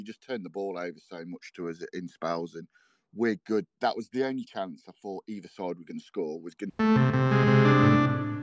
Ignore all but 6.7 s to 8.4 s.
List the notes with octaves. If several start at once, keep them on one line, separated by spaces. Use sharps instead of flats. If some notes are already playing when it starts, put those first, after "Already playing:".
A3
C3
C3
G#3
C3
D4
A2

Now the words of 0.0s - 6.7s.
You just turned the ball over so much to us in spells, and we're good. That was the only chance I thought either side were going to score was going